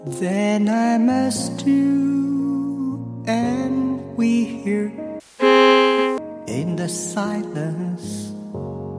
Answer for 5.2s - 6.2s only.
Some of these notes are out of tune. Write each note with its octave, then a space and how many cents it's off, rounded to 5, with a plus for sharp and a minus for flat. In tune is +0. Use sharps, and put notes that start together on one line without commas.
C4 +0 G#4 +0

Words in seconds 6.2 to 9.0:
in the silence.